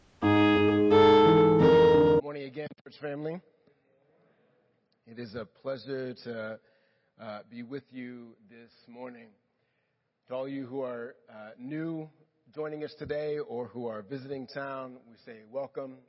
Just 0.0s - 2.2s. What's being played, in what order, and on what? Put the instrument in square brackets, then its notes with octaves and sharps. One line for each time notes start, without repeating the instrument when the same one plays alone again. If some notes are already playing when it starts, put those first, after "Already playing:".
[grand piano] G#2 [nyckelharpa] G#4
[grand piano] G#2
[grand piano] G#2 [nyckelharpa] A4
[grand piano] E3
[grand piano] F2 [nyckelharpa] A#4
[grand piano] D3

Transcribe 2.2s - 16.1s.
Morning again, church family. It is a pleasure to uh, be with you this morning. To all you who are uh, new joining us today or who are visiting town, we say welcome.